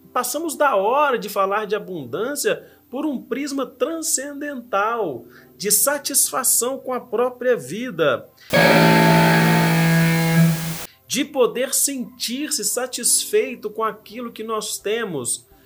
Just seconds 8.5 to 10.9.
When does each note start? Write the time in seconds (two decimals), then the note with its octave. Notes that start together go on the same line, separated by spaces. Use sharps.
8.54 E3 C#5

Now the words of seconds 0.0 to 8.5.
Passamos da hora de falar de abundância por um prisma transcendental, de satisfação com a própria vida,